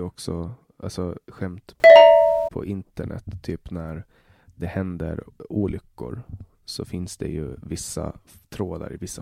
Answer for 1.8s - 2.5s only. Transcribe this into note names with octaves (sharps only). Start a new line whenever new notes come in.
E5
D5
A#5